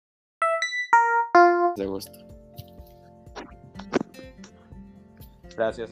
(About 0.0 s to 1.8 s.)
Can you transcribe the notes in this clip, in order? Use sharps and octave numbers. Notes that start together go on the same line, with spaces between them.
E5
B6
A#4
F4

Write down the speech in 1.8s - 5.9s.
de agosto. Gracias,